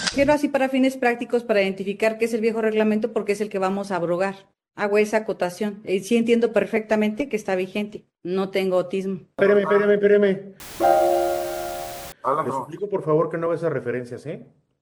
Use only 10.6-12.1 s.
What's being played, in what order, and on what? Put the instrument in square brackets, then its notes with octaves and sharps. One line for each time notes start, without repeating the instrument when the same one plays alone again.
[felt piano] F4 C#5 D#5 F5 G5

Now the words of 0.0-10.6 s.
Quiero así para fines prácticos para identificar qué es el viejo reglamento porque es el que vamos a abrogar. Hago esa acotación. Y sí entiendo perfectamente que está vigente. No tengo autismo. Espéreme, espéreme, espéreme.